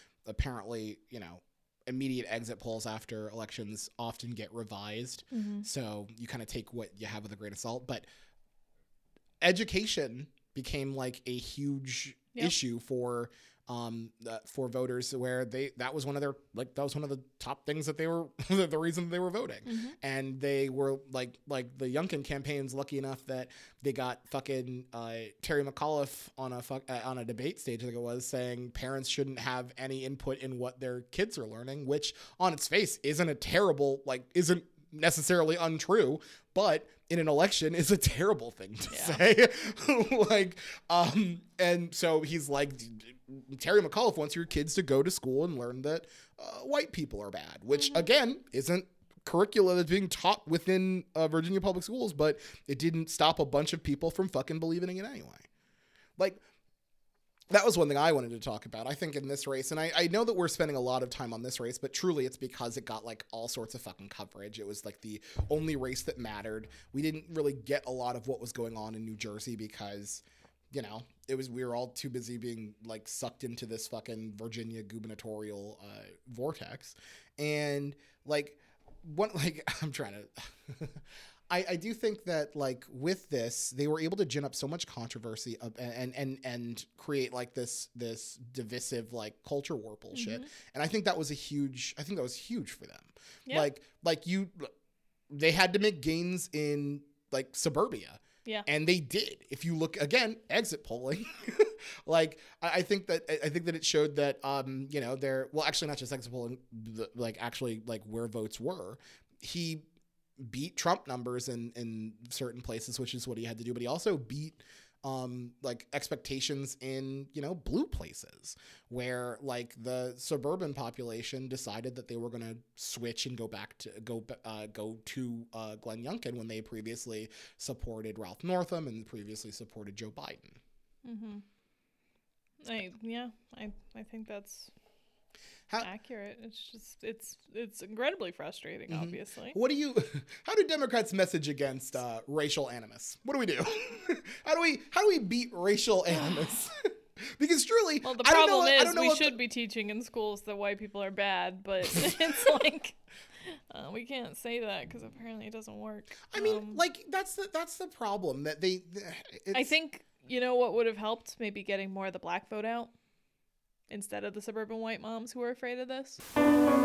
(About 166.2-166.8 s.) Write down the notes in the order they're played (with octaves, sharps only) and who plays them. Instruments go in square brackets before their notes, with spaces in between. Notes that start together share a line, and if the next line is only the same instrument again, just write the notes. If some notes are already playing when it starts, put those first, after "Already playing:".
[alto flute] B3 [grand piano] D4
[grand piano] C#4